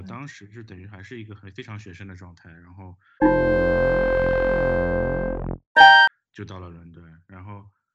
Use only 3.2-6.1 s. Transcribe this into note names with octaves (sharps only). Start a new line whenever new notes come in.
F1 D#4 F4 C5
D#5 G5 A#5 G6